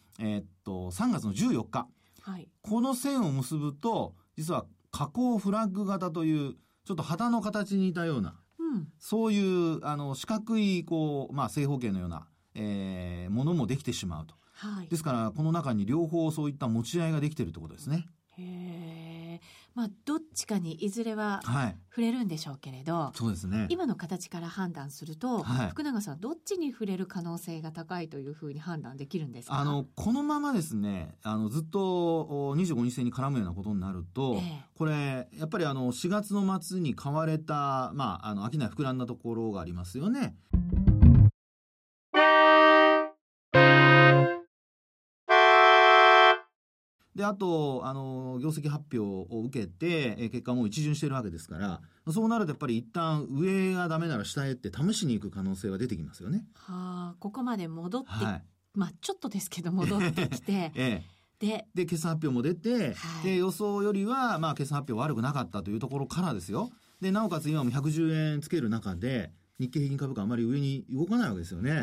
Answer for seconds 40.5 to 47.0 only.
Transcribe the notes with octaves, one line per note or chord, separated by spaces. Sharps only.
F3
C#3 G3
G#2
D#2 C#3
G#2 C#3
D#4 G4
C#3 D#4 F4 C5
F#4 A4 E5 C6 D6 G6